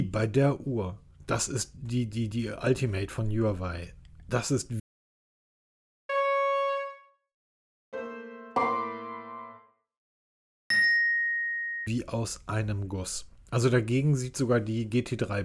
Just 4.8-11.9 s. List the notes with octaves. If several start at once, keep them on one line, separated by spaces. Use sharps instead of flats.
C#5
A3 A#3 C5
A2 A#3 B4 C6 D6
A#6